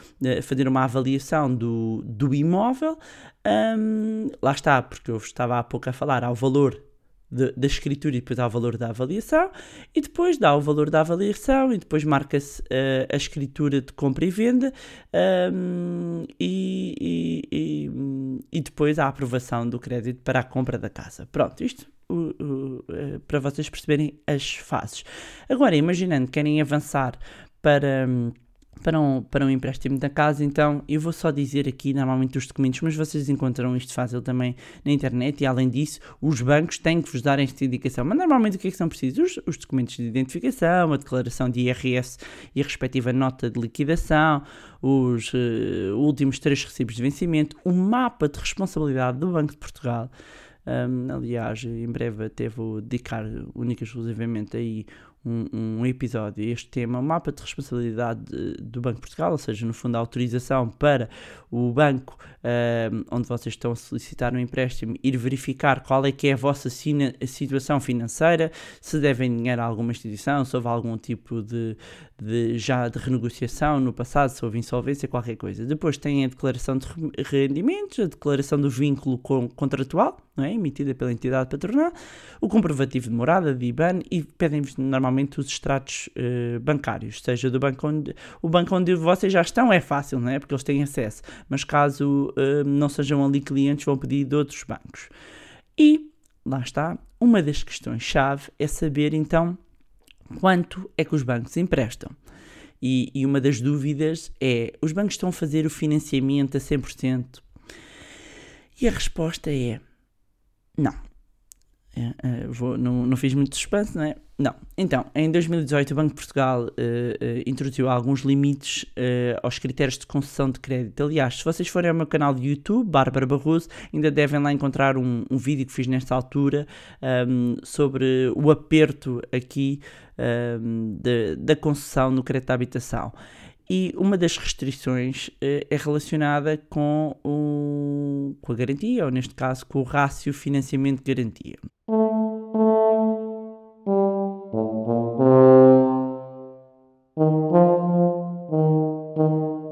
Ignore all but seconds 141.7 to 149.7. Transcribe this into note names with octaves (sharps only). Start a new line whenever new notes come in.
A3
A3
G3
A2
A#2
C3
D#3
F3
F3
D#3
D#3